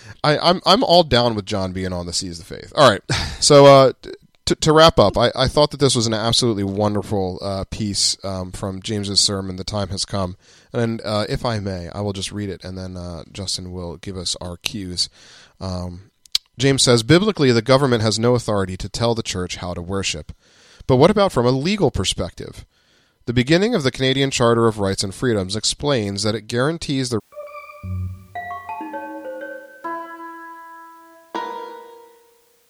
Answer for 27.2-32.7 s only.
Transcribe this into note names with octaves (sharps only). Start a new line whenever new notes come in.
D5
D6
F#2
F5
C#6
A5
D#4
C#5
C5
C#5
E4
A#4 B4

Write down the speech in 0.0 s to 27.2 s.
I, I'm I'm all down with John being on the Seize the Faith. All right, so uh, t- to, to wrap up, I, I thought that this was an absolutely wonderful uh, piece um, from James's sermon. The time has come, and uh, if I may, I will just read it, and then uh, Justin will give us our cues. Um, James says, biblically, the government has no authority to tell the church how to worship. But what about from a legal perspective? The beginning of the Canadian Charter of Rights and Freedoms explains that it guarantees the